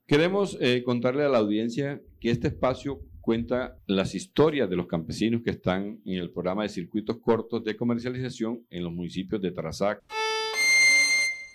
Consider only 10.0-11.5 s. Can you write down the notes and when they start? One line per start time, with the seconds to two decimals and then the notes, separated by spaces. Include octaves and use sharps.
10.12 A4
10.55 C7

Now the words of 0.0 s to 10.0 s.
Queremos eh, contarle a la audiencia que este espacio cuenta las historias de los campesinos que están en el programa de circuitos cortos de comercialización en los municipios de Tarazá,